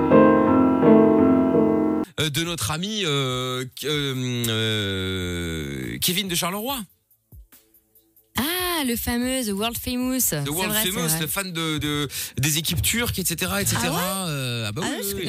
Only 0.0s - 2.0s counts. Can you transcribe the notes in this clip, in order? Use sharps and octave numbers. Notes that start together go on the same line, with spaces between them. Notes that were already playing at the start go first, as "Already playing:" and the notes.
Already playing: F2 D#3
D#3 A3 C5
F2
D#3 A3
F2
D#3 A3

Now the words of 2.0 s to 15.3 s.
euh, de notre ami euh, euh, Kevin de Charleroi. Ah, le fameux, the world famous. The World vrai, Famous, le fan de, de des équipes turques, etc., etc. Ah ouais Euh, ah bah Ah oui, je- oui.